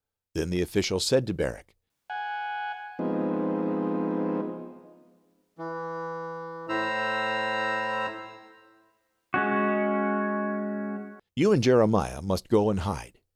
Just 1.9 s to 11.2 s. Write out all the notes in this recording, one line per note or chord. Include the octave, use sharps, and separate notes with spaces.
F#5 G#5
F3 G#3 B3 C4 D#4
E3
A2 E4 C5 A#5 E6
G#3 C#4 F#4